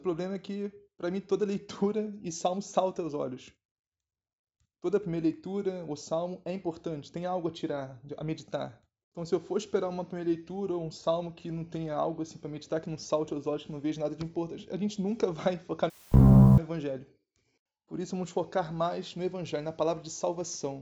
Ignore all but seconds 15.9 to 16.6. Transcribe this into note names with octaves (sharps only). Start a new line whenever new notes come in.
C2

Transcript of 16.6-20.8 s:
no Evangelho. Por isso, vamos focar mais no Evangelho, na palavra de salvação.